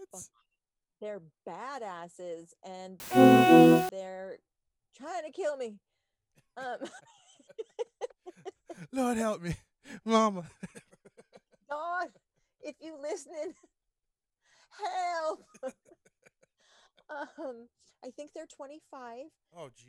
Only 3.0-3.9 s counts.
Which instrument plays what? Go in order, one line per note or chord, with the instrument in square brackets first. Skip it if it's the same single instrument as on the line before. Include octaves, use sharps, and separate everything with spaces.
[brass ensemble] B2 A3 C4 [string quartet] F#4
[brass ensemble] E3 B3 E4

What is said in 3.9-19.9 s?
they're trying to kill me. Um, Lord help me, Mama. God, if you listening, help. um, I think they're 25. Oh Jesus.